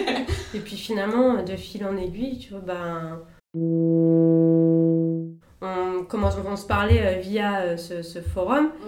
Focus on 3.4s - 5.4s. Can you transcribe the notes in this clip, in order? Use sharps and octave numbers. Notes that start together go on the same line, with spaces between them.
E3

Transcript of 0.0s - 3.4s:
Et puis finalement, de fil en aiguille, tu vois, ben,